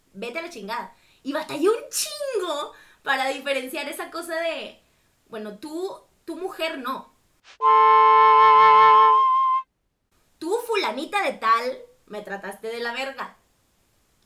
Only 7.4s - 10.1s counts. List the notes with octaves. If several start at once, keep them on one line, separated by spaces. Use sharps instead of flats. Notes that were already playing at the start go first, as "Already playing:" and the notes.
A4 C6